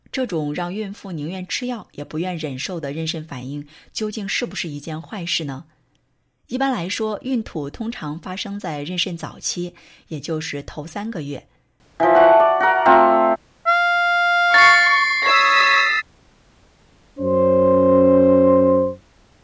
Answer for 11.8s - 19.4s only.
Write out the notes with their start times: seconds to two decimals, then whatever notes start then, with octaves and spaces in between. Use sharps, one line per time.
12.00 E3 F3
12.15 F#4 F#5
12.40 D5
12.60 F#4 A#4
12.86 A3 C4 F4
13.67 F5
14.54 C#6 A6 C7
15.25 C#5 D#6 E6 B6
17.19 F#2 C#4 C5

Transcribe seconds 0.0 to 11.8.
这种让孕妇宁愿吃药也不愿忍受的妊娠反应，究竟是不是一件坏事呢？一般来说，孕吐通常发生在妊娠早期，也就是头三个月。